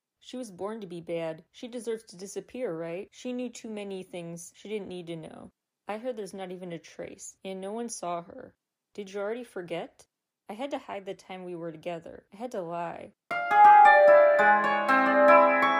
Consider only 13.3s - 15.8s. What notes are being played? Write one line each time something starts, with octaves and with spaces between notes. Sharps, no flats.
F5
G#4
G4
D5
E4
G#3
C#5
C4
D5
E4
C#6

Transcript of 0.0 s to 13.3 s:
She was born to be bad. She deserves to disappear, right? She knew too many things she didn't need to know. I heard there's not even a trace, and no one saw her. Did you already forget? I had to hide the time we were together. I had to lie.